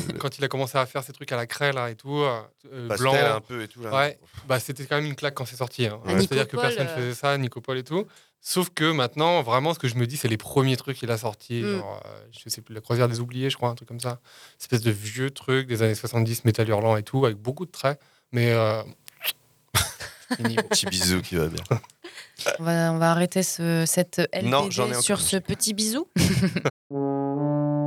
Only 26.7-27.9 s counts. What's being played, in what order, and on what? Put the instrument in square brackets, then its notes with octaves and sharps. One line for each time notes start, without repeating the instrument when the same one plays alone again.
[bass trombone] C#3
D3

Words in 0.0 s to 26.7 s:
quand il a commencé à faire ces trucs à la craie là et tout, euh, euh, Pastel blanc, un peu et tout, là. Ouais, bah c'était quand même une claque quand c'est sorti. hein. Ah, C'est-à-dire que Nicopol, personne euh. faisait ça, Nicopol et tout. Sauf que maintenant, vraiment, ce que je me dis, c'est les premiers trucs qu'il a sortis. Mm. Genre, euh, je sais plus, la croisière des oubliés, je crois, un truc comme ça. Espèce de vieux truc des années 70, métal hurlant et tout, avec beaucoup de traits. Mais euh, Petit bisou qui va bien. On va, on va arrêter ce, cette Non, encore sur ce petit bisou.